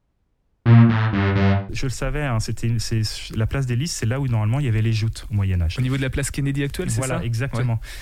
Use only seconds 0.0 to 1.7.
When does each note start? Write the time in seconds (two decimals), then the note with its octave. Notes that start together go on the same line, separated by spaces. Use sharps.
0.66 A#2
0.89 A2
1.13 G2
1.35 G2